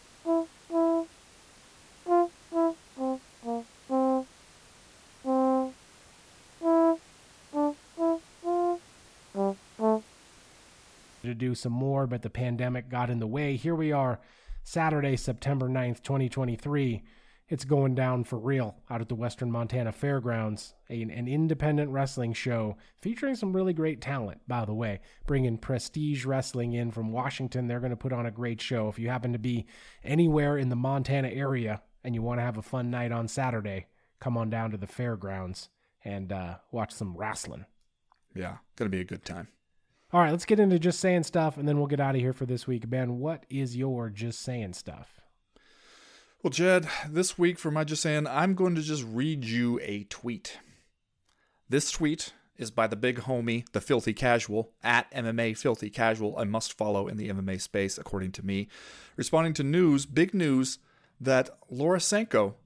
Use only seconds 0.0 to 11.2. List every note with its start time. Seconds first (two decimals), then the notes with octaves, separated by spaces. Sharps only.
0.27 E4
0.73 E4
2.09 F4
2.54 E4
2.99 C4
3.45 A#3
3.91 C4
5.26 C4
6.64 E4
7.54 D4
7.99 E4
8.45 F4
9.36 G3
9.81 A3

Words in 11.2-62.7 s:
to do some more, but the pandemic got in the way. Here we are, Saturday, September 9th, 2023 it's going down for real out at the Western Montana Fairgrounds, an, an, independent wrestling show featuring some really great talent, by the way. Bringing Prestige Wrestling in from Washington. They're going to put on a great show. If you happen to be anywhere in the Montana area and you want to have a fun night on Saturday, come on down to the fairgrounds and uh, watch some wrestling. Yeah, going to be a good time. All right, let's get into just saying stuff and then we'll get out of here for this week. Ben, what is your just saying stuff? Well, Jed, this week for my just saying, I'm going to just read you a tweet. This tweet is by the big homie, the Filthy Casual, at MMA Filthy Casual, a must follow in the MMA space, according to me, responding to news, big news, that Laura Sanko